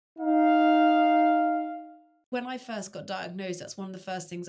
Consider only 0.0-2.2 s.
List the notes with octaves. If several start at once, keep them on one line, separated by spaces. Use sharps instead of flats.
D#4 F5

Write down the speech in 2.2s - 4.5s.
When I first got diagnosed, that's one of the first things